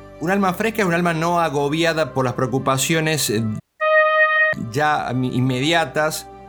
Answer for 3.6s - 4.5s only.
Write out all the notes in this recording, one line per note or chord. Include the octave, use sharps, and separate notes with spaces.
D#5